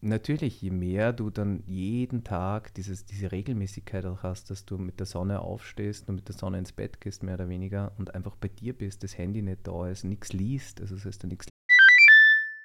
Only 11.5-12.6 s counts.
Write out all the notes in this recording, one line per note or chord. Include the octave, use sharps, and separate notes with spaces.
B6
G6
B6
D7
A6